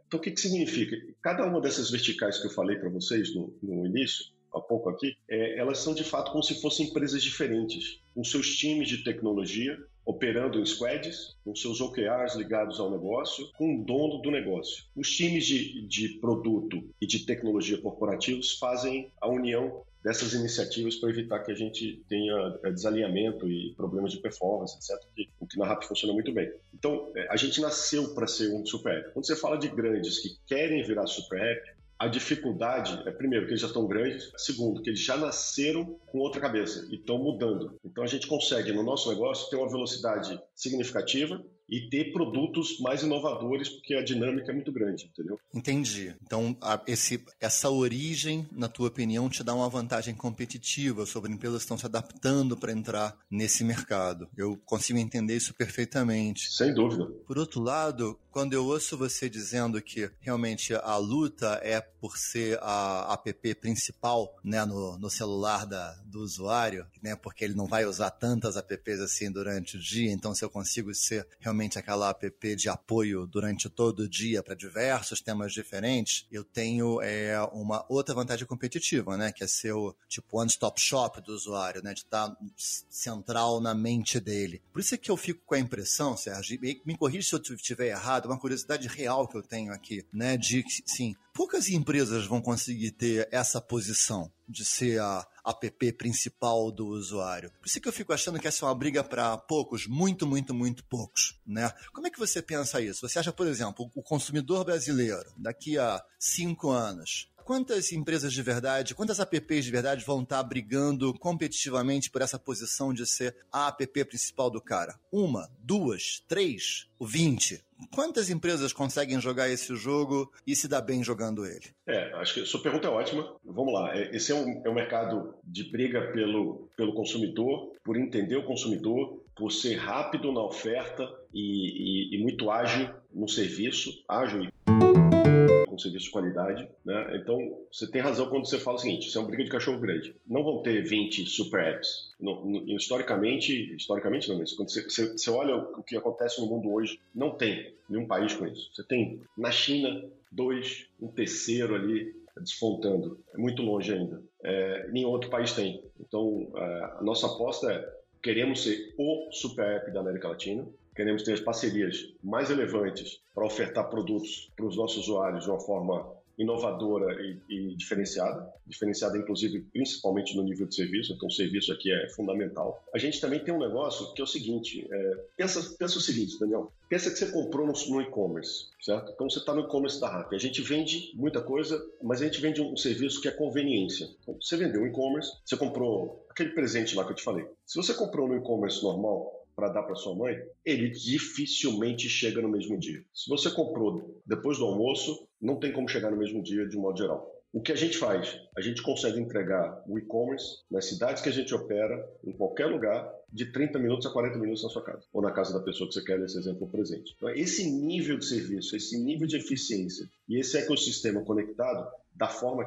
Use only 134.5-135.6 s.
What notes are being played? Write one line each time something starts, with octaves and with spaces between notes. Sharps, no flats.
A2
F#4
E2
E4
D3
C5